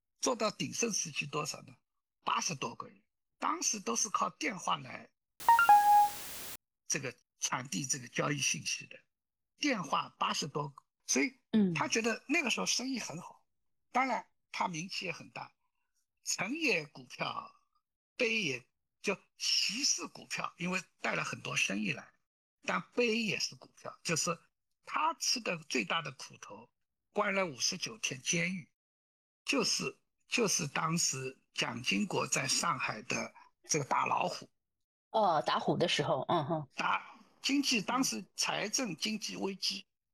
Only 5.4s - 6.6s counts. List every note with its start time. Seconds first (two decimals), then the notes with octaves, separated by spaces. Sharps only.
5.49 A#5
5.59 F6
5.69 G#5